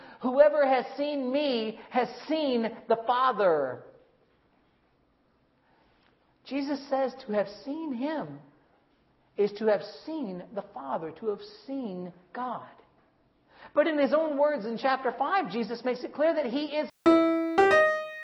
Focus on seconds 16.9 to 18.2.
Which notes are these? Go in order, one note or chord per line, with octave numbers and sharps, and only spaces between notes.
E4
G4
D#5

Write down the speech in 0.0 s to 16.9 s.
Whoever has seen me has seen the Father. Jesus says to have seen him is to have seen the Father, to have seen God. But in his own words in chapter 5, Jesus makes it clear that he is